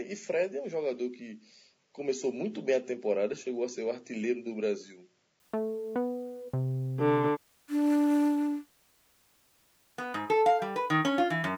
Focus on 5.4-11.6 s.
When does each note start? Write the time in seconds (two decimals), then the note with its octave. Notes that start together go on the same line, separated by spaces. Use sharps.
5.53 A3
5.96 B3
6.53 C3
6.99 D3
7.70 D4
9.98 B3
10.14 G#2
10.30 A4
10.46 F5
10.62 G3
10.76 B4
10.90 D#3
11.05 C#4
11.18 F4
11.30 E3
11.44 F#2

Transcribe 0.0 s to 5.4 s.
E Fred é um jogador que começou muito bem a temporada, chegou a ser o artilheiro do Brasil